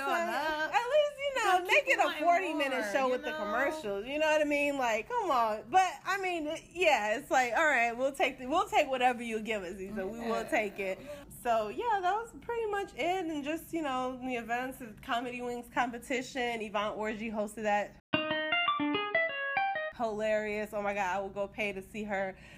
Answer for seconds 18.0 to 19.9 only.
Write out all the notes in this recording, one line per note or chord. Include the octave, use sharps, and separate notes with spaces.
D#4
D#4
F5
D6
D4
G#4
E5
C#5
G5
D#5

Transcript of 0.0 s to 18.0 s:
Uh, at least you know, make it a forty more, minute show with know? the commercials. You know what I mean? Like, come on. But I mean, yeah, it's like, all right, we'll take the, we'll take whatever you give us, Issa. We will take it. So yeah, that was pretty much it. And just you know, the events of Comedy Wings competition. Yvonne Orji hosted that.